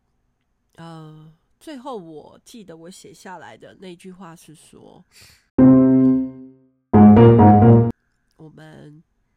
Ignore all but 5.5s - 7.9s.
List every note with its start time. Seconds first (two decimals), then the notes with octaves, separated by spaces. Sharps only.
5.58 C3 C4
6.94 G#2 G#3
7.17 A#2 A#3
7.38 G#2 G#3
7.62 A#2 A#3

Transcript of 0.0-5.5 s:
呃，最后我记得我写下来的那句话是说，